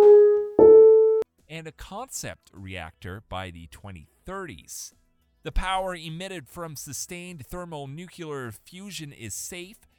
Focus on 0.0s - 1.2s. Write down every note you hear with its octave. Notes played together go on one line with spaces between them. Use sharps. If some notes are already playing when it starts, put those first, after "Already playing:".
Already playing: G#4
A4